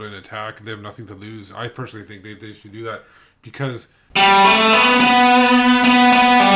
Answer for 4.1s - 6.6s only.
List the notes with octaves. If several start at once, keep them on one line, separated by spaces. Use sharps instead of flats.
G3
A3
B3
B3
B3
B3
G3